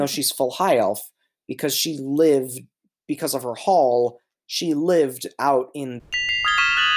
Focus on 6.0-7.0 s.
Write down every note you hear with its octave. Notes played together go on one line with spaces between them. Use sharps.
B6 F7
B6 C7 F7
D#6 F6 G#6 A6 G7
C#6 F6 B6 D#7 E7
F#6 A6 F#7